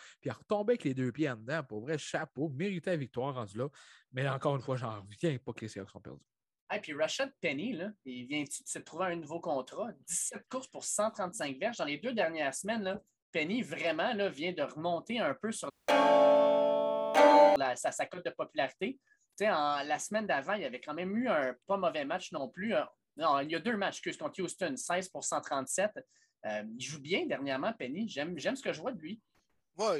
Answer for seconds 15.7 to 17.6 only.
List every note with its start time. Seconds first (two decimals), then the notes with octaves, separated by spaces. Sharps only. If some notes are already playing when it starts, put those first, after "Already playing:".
15.88 D3 F3 A3 C#4
17.14 D#3 G3 B3 D4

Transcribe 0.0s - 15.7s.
Puis il retombait avec les deux pieds en dedans. Pour vrai, chapeau. Méritait la victoire rendu là. Mais encore une fois, j'en reviens pas que les Seahawks sont perdus. Hey, puis Rashad Penny, là, il vient de se trouver un nouveau contrat. 17 courses pour 135 verges. Dans les deux dernières semaines, là, Penny, vraiment, là, vient de remonter un peu sur